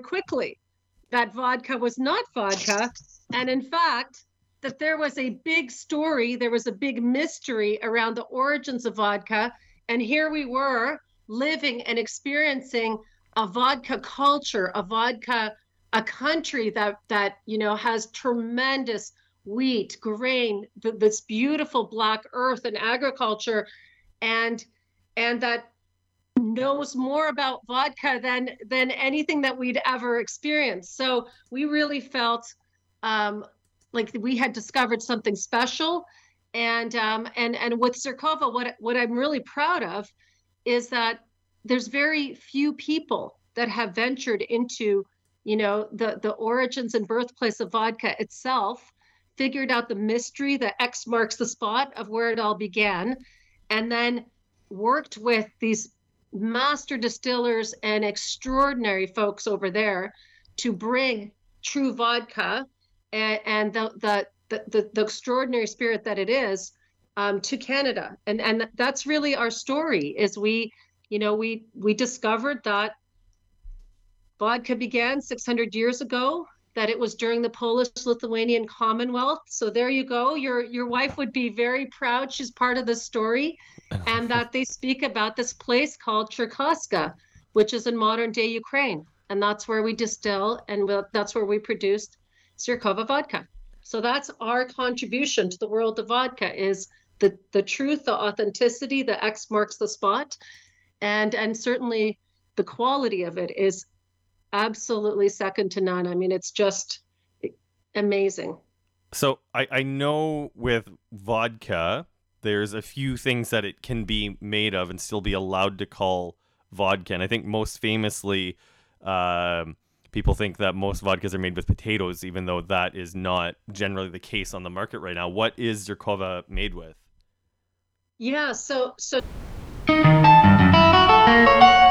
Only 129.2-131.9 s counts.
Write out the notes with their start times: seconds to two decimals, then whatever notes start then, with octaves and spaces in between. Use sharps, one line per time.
129.89 D#4
130.04 D#3
130.24 A5
130.44 G2
130.59 F#2
130.74 E4
130.93 F#4
131.09 A4
131.27 A#3
131.46 C#5
131.61 F#5